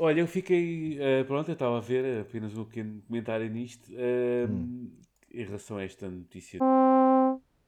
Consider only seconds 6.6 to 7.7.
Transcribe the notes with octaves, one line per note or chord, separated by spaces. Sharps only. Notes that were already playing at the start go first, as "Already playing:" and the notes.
Already playing: C4